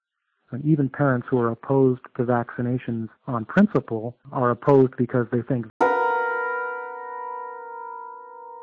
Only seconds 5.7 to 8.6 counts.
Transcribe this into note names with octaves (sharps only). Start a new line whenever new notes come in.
A#4 B4 F#5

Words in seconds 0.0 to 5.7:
And even parents who are opposed to vaccinations on principle are opposed because they think